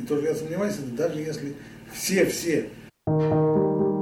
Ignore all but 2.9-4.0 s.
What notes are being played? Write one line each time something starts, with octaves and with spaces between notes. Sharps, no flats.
D#3
D#3
G3
G3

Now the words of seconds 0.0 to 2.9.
И тоже я сомневаюсь, это даже если все-все